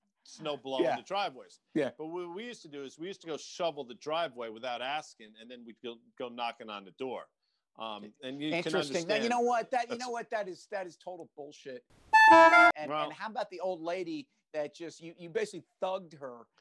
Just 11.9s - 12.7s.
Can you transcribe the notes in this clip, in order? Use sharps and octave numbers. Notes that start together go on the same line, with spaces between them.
A5
E4
F5